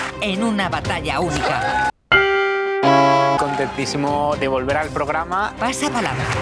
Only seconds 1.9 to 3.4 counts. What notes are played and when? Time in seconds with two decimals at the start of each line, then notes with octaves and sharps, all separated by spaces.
2.12 G4 F6 C7 F#7
2.83 C#3 C#4 E4